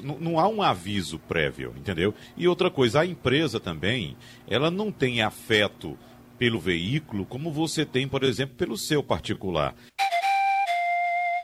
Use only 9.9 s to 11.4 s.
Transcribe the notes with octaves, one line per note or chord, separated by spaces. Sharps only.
G5
F5
G5
F5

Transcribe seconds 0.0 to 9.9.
Não, não, há um aviso prévio, entendeu? E outra coisa, a empresa também, ela não tem afeto pelo veículo como você tem, por exemplo, pelo seu particular.